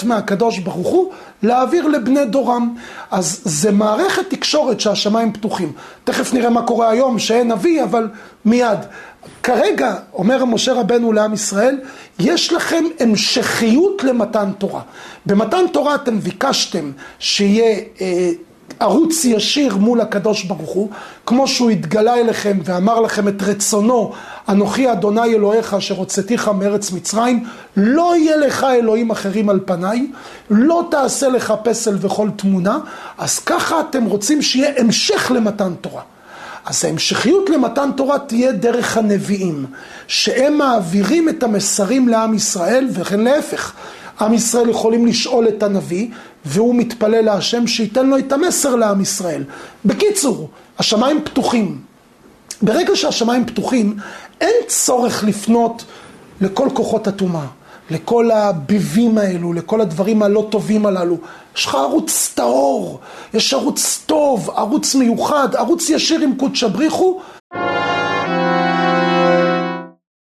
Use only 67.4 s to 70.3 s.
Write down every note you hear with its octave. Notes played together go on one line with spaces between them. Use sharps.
A1 G2 C#4 F4
F3 C4 E4 F#4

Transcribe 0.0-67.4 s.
מהקדוש ברוך הוא להעביר לבני דורם. אז זה מערכת תקשורת שהשמיים פתוחים. תכף נראה מה קורה היום, שאין נביא, אבל מיד. כרגע, אומר משה רבנו לעם ישראל, יש לכם המשכיות למתן תורה. במתן תורה אתם ביקשתם שיהיה אה, ערוץ ישיר מול הקדוש ברוך הוא, כמו שהוא התגלה אליכם ואמר לכם את רצונו, אנוכי אדוני אלוהיך אשר הוצאתיך מארץ מצרים, לא יהיה לך אלוהים אחרים על פניי, לא תעשה לך פסל וכל תמונה, אז ככה אתם רוצים שיהיה המשך למתן תורה. אז ההמשכיות למתן תורה תהיה דרך הנביאים, שהם מעבירים את המסרים לעם ישראל, וכן להפך. עם ישראל יכולים לשאול את הנביא, והוא מתפלל להשם שייתן לו את המסר לעם ישראל. בקיצור, השמיים פתוחים. ברגע שהשמיים פתוחים, אין צורך לפנות לכל כוחות הטומאה. לכל הביבים האלו, לכל הדברים הלא טובים הללו. יש לך ערוץ טהור, יש ערוץ טוב, ערוץ מיוחד, ערוץ ישיר עם קודשא בריחו,